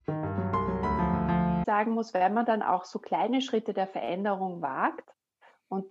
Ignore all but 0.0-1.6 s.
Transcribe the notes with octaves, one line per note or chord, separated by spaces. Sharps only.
D#3
G2
F#3
C2 C6
F#3
D2 B5
F3
D2
F3